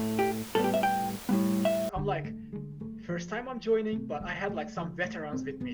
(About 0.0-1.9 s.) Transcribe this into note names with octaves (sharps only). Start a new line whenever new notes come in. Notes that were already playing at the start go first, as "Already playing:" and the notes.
Already playing: A2 A3
G4
A2 G3 B3 A4
G4
E5
G5
A2 G3 B3
E5